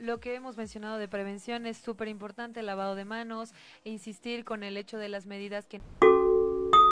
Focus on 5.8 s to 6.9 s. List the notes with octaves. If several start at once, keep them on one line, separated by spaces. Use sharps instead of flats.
C#4 F#4 A4 D6
D#6